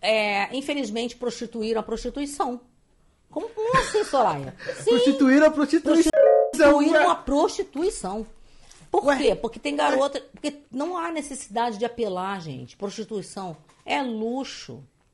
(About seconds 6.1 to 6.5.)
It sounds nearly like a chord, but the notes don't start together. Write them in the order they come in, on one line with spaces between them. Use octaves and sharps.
D#5 C#5 C5 A4 F5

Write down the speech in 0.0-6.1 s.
É, infelizmente, prostituíram a prostituição. Como, como assim, Soraya? Sim, Prostituir a prostituição.